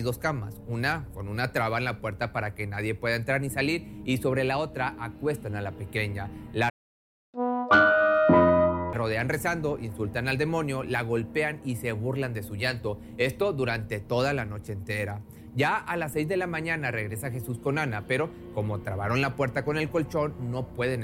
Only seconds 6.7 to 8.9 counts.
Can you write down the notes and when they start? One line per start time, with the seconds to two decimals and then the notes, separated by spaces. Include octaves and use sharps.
7.36 B3
7.71 D#5 D6 F6 F#6
8.29 F2 B5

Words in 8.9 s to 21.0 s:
rodean rezando, insultan al demonio, la golpean y se burlan de su llanto. Esto durante toda la noche entera. Ya a las 6 de la mañana regresa Jesús con Ana, pero como trabaron la puerta con el colchón, no pueden